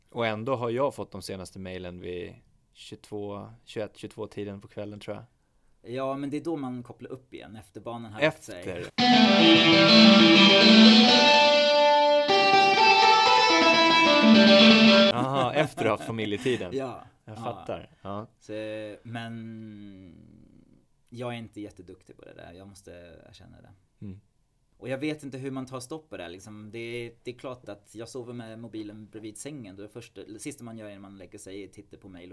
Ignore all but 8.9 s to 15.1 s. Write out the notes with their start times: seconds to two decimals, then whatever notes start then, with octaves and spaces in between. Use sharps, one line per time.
9.00 B3
9.13 A3
9.26 G3
9.40 E3
9.56 E3
9.72 G3
9.88 A3
10.05 G3
10.20 E3
10.36 G3
10.50 G3
10.61 A3
10.85 B3
11.04 B3
11.08 D4
12.30 G4
12.53 G4
12.74 G4
12.77 A4
12.91 G4
13.02 A4
13.26 B4
13.38 A4
13.50 E4
13.62 E4
13.74 E4
13.91 E4
14.07 D4
14.23 A3
14.35 G3
14.47 G3
14.59 A3
14.70 A3
14.87 G3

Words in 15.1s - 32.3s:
aha, efter att ha haft familjetiden. ja. Jag fattar. Ja. Så, men jag är inte jätteduktig på det där, jag måste erkänna det. Mm. Och jag vet inte hur man tar stopp på det liksom. det, det är klart att jag sover med mobilen bredvid sängen. Det, första, det sista man gör när man lägger sig är att titta på mail